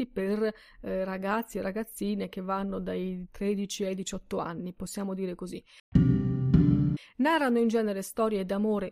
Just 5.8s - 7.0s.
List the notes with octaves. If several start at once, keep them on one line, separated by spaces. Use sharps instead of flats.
C3
D3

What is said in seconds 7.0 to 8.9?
Narrano in genere storie d'amore